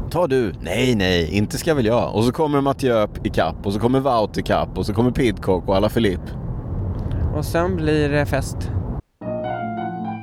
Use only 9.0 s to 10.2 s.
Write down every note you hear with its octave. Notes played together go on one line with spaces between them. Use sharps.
A#1 D#5
A#1 F#5
F5
A2
F3 F#5
A2
G5